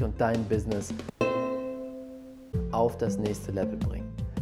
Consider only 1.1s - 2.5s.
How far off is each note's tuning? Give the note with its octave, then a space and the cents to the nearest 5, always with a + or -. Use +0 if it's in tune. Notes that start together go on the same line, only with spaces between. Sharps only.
C4 +0 C5 -20 E5 +0